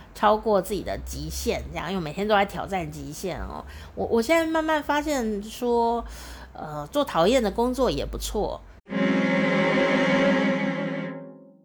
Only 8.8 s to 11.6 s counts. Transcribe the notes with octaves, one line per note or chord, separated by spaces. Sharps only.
E3 F#3 G#3 C4 C#4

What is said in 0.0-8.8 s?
超过自己的极限，这样，因为每天都在挑战极限哦。我我现在慢慢发现说，呃，做讨厌的工作也不错，